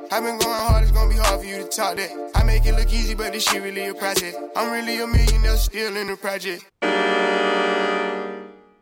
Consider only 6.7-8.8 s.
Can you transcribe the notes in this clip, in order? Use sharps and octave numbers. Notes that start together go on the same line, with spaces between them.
F#3 G3 A#3 D4 D#4 G#4